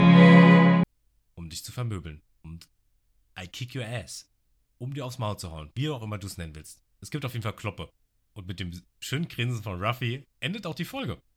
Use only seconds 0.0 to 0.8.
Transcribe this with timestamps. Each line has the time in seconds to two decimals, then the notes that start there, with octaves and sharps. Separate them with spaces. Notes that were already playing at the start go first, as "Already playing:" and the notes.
Already playing: C#3 F3 G#3
0.15 B4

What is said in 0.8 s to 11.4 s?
um dich zu vermöbeln. Und I kick your ass. Um dir aufs Maul zu hauen, wie auch immer du es nennen willst. Es gibt auf jeden Fall Kloppe. Und mit dem schönen Grinsen von Ruffy endet auch die Folge.